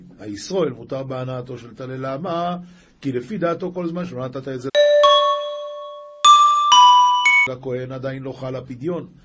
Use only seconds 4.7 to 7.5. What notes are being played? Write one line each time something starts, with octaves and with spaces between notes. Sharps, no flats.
D5
C#6
D6
B5
C#7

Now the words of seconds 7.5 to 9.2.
לכהן עדיין לא חל הפדיון.